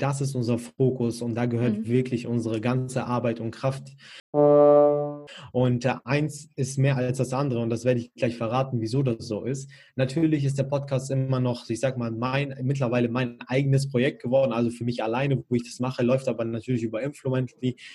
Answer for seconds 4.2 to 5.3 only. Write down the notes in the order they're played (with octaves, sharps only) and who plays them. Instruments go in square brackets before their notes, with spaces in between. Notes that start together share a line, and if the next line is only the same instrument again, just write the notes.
[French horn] D3